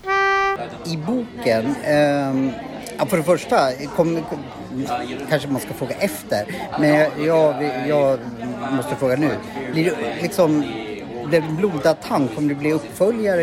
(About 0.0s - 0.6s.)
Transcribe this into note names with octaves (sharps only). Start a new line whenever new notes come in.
G4